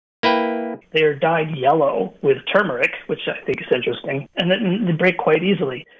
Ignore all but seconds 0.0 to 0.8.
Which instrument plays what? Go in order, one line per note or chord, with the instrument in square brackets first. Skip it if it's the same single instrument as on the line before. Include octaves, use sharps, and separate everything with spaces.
[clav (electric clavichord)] A#3 E4 B4 G5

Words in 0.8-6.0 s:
They are dyed yellow with turmeric, which I think is interesting, and then they break quite easily.